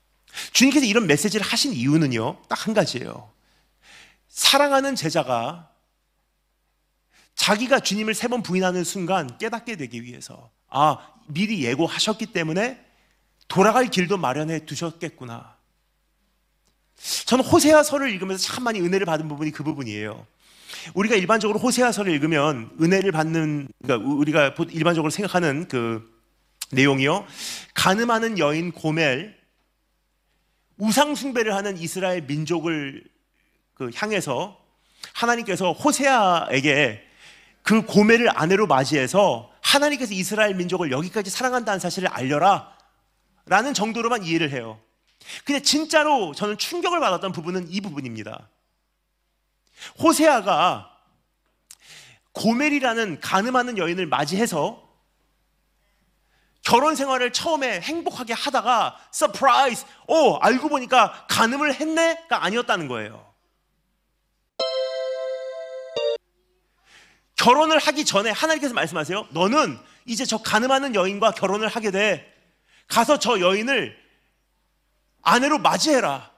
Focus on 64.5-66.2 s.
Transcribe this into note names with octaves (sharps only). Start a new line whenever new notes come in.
C5 E5
A#4 D5